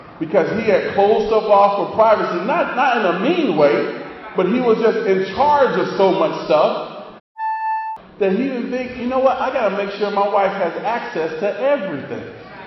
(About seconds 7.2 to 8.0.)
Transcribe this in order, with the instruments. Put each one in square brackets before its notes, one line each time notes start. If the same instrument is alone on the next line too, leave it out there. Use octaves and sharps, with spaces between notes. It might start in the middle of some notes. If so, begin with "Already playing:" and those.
[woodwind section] A5